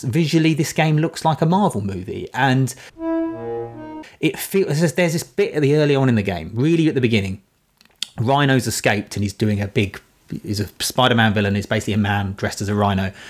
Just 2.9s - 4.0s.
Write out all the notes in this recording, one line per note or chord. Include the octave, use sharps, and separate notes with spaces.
E4
A#2
D#4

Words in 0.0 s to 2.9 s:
Visually, this game looks like a Marvel movie, and